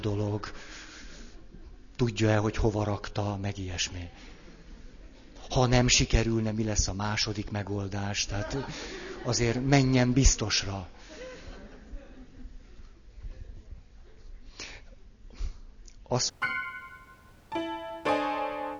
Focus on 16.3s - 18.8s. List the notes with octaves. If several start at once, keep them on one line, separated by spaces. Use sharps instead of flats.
C6 F6 F#6 C7 C#7
E4 A5
D4 A4 C5 C#5 D#5 G#5